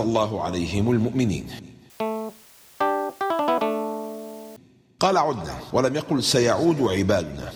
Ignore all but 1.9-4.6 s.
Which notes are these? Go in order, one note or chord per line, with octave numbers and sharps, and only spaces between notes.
A3
D4 G4
G4
E4
D4
B3 E4
A3 D4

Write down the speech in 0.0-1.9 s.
الله عليهم المؤمنين.